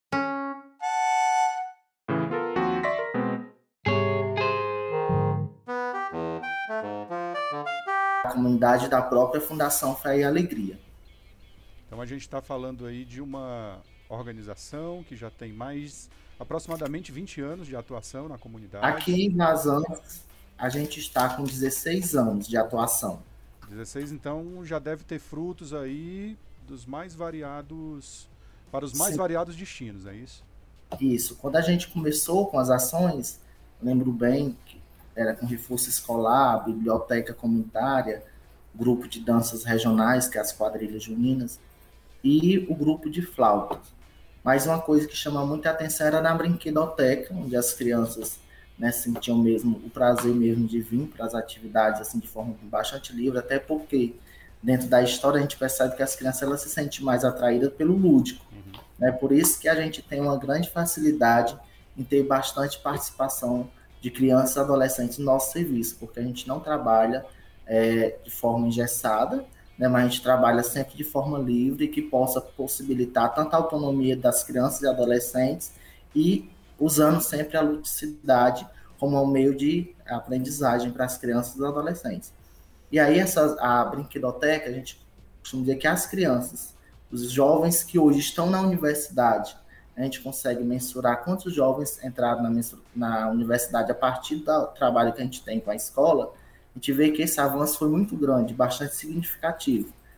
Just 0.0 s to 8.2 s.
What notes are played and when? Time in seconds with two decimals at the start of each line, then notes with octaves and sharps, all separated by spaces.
0.12 C#4
0.82 F#5 A5
2.08 A2 C#3 E3
2.30 B3 F4 A4 A#4
2.56 D#2 F3 C4 F#4
2.83 D5 E5 C6 C#6 A#6 B6
2.99 A#4
3.14 B2 G#3 B3 C4
3.86 G#2 C3 G3 B3 G#4 C#5
4.37 G#4 C5
4.91 D#3
5.09 G#2 D3 F3
5.68 B3
5.94 G4
6.12 E2
6.43 G5
6.69 A3
6.82 G#2
7.10 F3
7.34 D5
7.51 D3
7.66 F5
7.87 G4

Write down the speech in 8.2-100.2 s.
comunidade da própria Fundação Fé e Alegria. Então a gente está falando aí de uma organização que já tem mais aproximadamente 20 anos de atuação na comunidade. Aqui em Vazantes a gente está com 16 anos de atuação. 16 então já deve ter frutos aí dos mais variados para os mais Sim. variados destinos, é isso? Isso. Quando a gente começou com as ações, lembro bem que era com reforço escolar, biblioteca comunitária, grupo de danças regionais, que é as quadrilhas juninas, e o grupo de flautas. Mas uma coisa que chama muita atenção era na brinquedoteca, onde as crianças né, sentiam mesmo o prazer mesmo de vir para as atividades assim de forma bastante livre, até porque dentro da história a gente percebe que as crianças elas se sentem mais atraídas pelo lúdico. Uhum. Né, por isso que a gente tem uma grande facilidade em ter bastante participação de crianças e adolescentes no nosso serviço, porque a gente não trabalha é, de forma engessada, né, mas a gente trabalha sempre de forma livre que possa possibilitar tanta autonomia das crianças e adolescentes e usando sempre a ludicidade como um meio de aprendizagem para as crianças e adolescentes. E aí essa, a brinquedoteca, a gente costuma dizer que as crianças, os jovens que hoje estão na universidade, a gente consegue mensurar quantos jovens entraram na, na universidade a partir do trabalho que a gente tem com a escola, a gente vê que esse avanço foi muito grande, bastante significativo.